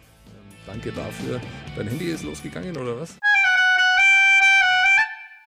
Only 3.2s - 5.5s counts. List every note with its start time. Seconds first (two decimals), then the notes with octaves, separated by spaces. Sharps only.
3.24 G#5
3.34 G5
3.44 F#5
3.56 F#5
3.77 F#5
3.97 G5
4.41 G5
4.61 F#5
4.83 G5
4.98 A5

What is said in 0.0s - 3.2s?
Ähm, danke dafür. Dein Handy ist losgegangen oder was?